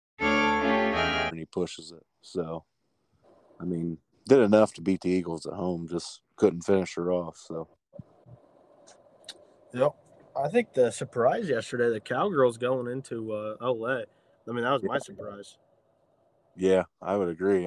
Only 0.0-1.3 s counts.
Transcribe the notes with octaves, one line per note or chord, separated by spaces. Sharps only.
D2 D4 A4 C#5 D6 F6
A3 C#4 F4 G4
E2 G#4 D#5 E5 G5 F6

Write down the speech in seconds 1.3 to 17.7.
and he pushes it. So, I mean, did enough to beat the Eagles at home, just couldn't finish her off. So, yep. I think the surprise yesterday, the Cowgirls going into uh, LA. I mean, that was my surprise. Yeah, I would agree.